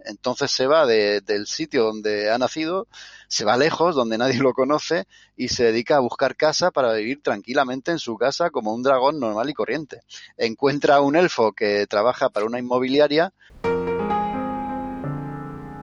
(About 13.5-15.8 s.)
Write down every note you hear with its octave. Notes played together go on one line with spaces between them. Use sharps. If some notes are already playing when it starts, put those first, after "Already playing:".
F2 A#4
A#4
G#3
G#4
C4
C4
D3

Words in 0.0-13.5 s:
Entonces se va de, del sitio donde ha nacido, se va lejos, donde nadie lo conoce y se dedica a buscar casa para vivir tranquilamente en su casa como un dragón normal y corriente. Encuentra a un elfo que trabaja para una inmobiliaria